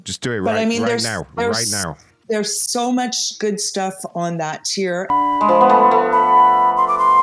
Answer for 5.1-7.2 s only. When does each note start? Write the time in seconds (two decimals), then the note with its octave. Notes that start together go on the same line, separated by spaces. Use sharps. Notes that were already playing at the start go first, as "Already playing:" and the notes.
Already playing: D3 B5
5.41 G#3
5.49 F3
5.61 B3
5.70 A3
5.91 A3
6.13 B5
6.77 C6
6.88 D6
6.99 C6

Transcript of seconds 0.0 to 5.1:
Just do it But right, I mean, right there's- now. there's- Right now. there's so much good stuff on that tier.